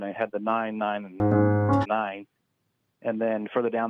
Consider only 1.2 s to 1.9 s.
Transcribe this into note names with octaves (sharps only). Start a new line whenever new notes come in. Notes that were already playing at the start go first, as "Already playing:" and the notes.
Already playing: G#2
G#2
C#4